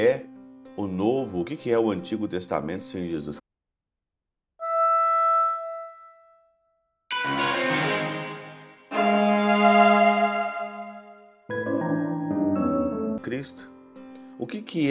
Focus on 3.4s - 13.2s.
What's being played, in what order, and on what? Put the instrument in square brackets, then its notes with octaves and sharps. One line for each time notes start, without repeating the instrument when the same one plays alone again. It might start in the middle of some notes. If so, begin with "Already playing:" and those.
[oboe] E5
[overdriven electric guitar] B4
C#2
F4 C#5
C4
D#3 C4
G#3
[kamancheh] G#3 F5
[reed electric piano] A2 B4 G#6
C#4 E4 C5 D5
E3 D4 G5 A#5
G2 G3 D4 D#4
E2 B3 C#4 C#5 E6
A3